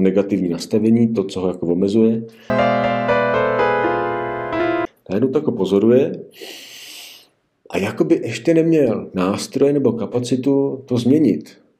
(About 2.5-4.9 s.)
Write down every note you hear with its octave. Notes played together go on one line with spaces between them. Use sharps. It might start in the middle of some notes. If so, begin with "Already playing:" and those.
Already playing: B2 G#3 C5 E5
D5 F5
D5 F5
B4 D5
A4 C5
G#4 B4
F4
E4
F4